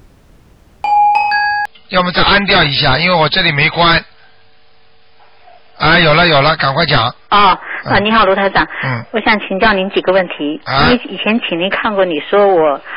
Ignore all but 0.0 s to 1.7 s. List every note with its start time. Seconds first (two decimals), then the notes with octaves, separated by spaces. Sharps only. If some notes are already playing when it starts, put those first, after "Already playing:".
0.84 G#5
1.15 A5
1.31 G#6